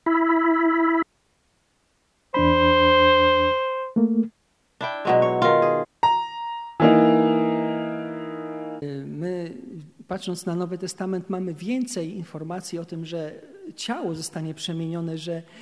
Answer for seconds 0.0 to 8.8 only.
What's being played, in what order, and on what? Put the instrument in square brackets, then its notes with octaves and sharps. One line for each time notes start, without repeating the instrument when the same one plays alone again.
[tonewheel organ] E4
[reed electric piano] E2 D4 B5 [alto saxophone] C5
[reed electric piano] A3 A#3
[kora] D4 E4 G5
B2 F#3 G#3
C#5
D#3 F4
G#4
[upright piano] A#5
E3 A#3 D#4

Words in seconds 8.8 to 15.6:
my, patrząc na Nowy Testament, mamy więcej informacji o tym, że ciało zostanie przemienione, że